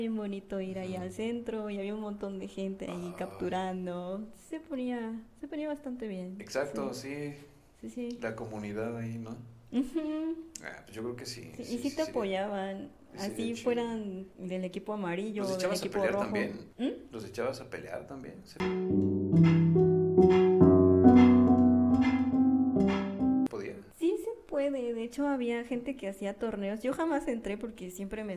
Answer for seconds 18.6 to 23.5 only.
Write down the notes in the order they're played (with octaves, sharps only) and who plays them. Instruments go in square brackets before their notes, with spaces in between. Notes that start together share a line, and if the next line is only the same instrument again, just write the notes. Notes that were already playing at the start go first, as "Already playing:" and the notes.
Already playing: [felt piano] F#3 A3
G2
E3
F#4
F#3
F#2
B3
B3
C4
C4
G3
C4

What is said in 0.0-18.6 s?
bien bonito ir ahí al centro y había un montón de gente ahí Ah. capturando. Se ponía, se ponía bastante bien. Exacto, sí. Sí, sí. sí. La comunidad ahí, ¿no? Ujú. Ah, pues yo creo que sí. Sí, sí, y sí te apoyaban, así fueran del equipo amarillo, ¿Los del echabas a equipo pelear rojo. también? ¿Mm? ¿Los echabas a pelear también? ¿Se